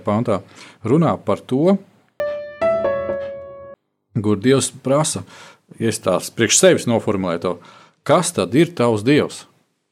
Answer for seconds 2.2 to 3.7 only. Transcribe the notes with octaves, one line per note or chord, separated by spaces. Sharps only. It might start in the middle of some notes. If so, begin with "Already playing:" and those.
Already playing: D5
E5
C#5
C#5